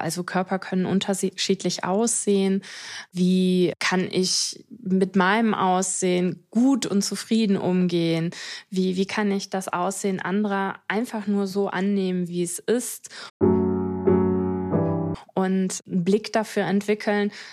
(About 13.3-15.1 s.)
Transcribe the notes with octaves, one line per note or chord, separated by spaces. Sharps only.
F#2 F#3 A3
F#2 F#3 A3
G2 E3 G3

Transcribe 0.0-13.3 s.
Also Körper können unterschiedlich aussehen. Wie kann ich mit meinem Aussehen gut und zufrieden umgehen? Wie, wie kann ich das Aussehen anderer einfach nur so annehmen, wie es ist